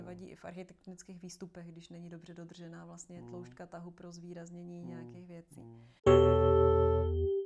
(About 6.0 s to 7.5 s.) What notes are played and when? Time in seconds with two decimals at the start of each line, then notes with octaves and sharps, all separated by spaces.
6.06 E2 B2 G4 A4 C#5 E6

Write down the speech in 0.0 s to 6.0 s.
vadí i v architektonických výstupech, když není dobře dodržená vlastně Mm. tloušťka tahu pro zvýraznění Mm, nějakých věcí. Mm,